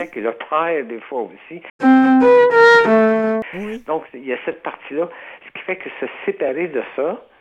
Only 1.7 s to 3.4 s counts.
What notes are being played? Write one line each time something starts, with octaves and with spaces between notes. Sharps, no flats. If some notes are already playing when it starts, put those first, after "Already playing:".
C4
B4
A#4
A3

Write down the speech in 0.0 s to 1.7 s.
sec, et le père, des fois aussi.